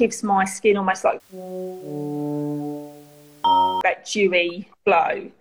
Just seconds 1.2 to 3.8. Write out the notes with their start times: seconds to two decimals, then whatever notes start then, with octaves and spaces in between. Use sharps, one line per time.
1.32 F#3
1.82 D3
3.44 F#2 A#5